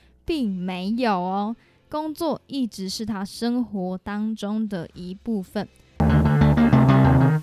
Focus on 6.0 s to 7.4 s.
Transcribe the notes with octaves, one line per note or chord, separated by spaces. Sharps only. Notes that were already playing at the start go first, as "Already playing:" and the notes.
Already playing: D#2 A3
D3
D3
D2 A3
D2 A#3
C3 A3
C3 G3
D#2 D#3
D#3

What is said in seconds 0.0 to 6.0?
并没有哦，工作一直是他生活当中的一部分。